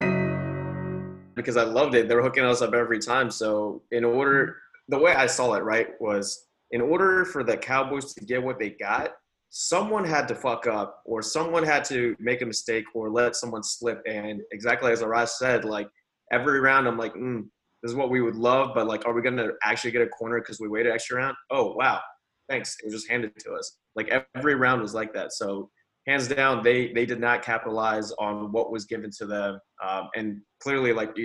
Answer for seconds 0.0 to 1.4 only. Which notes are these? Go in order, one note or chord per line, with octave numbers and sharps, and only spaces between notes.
F#1 F#3 E4 D#5 B6 D#7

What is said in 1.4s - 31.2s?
because I loved it. They're hooking us up every time. So in order the way I saw it, right, was in order for the Cowboys to get what they got, someone had to fuck up or someone had to make a mistake or let someone slip. And exactly as Arash said, like every round, I'm like, mm, this is what we would love, but like, are we going to actually get a corner because we waited extra round? Oh, wow. Thanks. It was just handed to us. Like every round was like that. So hands down, they they did not capitalize on what was given to them. Um, and clearly, like you